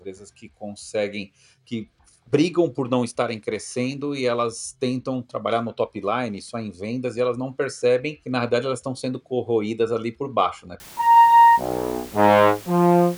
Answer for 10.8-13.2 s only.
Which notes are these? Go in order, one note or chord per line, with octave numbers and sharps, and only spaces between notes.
A#5
B1
G#2
F3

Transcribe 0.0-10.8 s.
Empresas que conseguem, que brigam por não estarem crescendo e elas tentam trabalhar no top line, só em vendas, e elas não percebem que na verdade elas estão sendo corroídas ali por baixo, né?